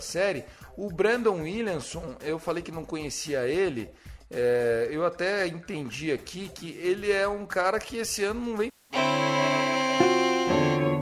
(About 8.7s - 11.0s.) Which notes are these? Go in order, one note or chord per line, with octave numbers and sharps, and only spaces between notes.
D3 C4 E4 C#5
F4 F#4
E2 D3 C#5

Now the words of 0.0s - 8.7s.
série. O Brandon Williamson, eu falei que não conhecia ele. É, eu até entendi aqui que ele é um cara que esse ano não vem